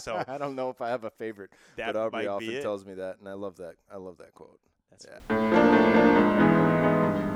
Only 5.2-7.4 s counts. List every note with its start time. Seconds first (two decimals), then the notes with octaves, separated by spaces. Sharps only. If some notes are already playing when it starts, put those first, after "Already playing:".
5.30 A2
5.52 F3 A#3 D4
5.73 A2
5.94 F3 A#3 D4
6.16 G#2
6.37 E3 G#3 B3 D#4
6.59 G#2
6.80 E3 G#3 B3 D#4
7.02 G2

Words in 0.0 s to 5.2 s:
So I don't know if I have a favorite, That but Aubrey might be often it. tells me that, and I love that. I love that quote. that's Yeah.